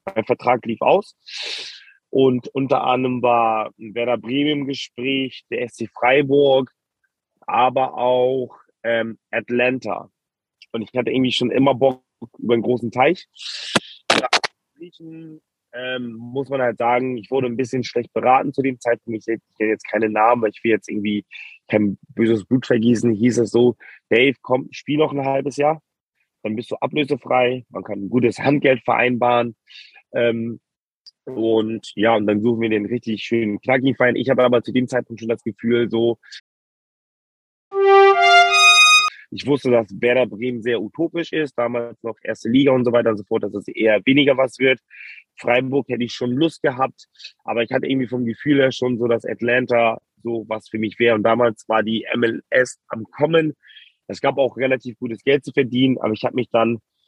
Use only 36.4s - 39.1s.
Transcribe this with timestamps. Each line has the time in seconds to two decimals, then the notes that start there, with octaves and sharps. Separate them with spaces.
37.74 G4
38.15 F5
38.50 D#6